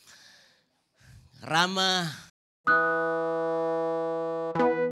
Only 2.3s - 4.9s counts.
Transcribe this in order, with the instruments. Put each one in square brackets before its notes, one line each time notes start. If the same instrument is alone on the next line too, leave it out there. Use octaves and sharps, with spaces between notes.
[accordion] E3 [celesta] D#6 F#6
[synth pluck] E3 B3 [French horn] B4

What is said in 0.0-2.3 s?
ramah